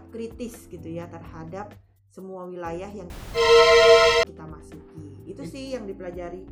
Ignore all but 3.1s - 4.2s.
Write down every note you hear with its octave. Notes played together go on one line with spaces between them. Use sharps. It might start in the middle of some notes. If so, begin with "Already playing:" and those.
A#4 E5 C6